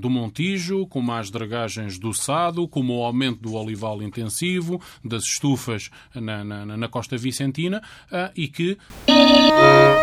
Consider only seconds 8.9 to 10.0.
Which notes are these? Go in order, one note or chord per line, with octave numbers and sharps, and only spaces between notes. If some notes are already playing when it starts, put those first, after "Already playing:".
B3 C#4 D#4 D5
C#3 F4 D#5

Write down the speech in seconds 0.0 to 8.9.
do Montijo, como as dragagens do Sado, como o aumento do olival intensivo, das estufas na, na, na costa vicentina, uh, e que